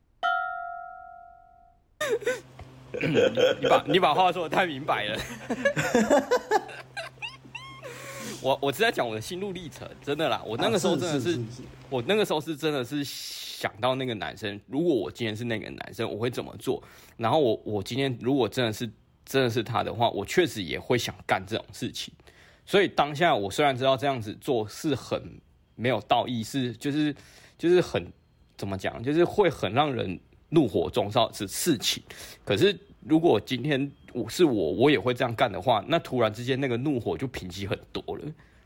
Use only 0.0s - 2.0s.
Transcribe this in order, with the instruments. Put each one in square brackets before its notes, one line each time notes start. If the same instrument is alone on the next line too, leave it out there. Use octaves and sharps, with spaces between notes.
[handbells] F5 F#5 E6 F6